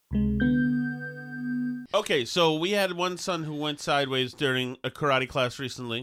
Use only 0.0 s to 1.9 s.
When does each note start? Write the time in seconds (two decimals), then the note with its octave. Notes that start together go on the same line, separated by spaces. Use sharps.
0.11 C#2 C3 G#3
0.40 D3 B3 G6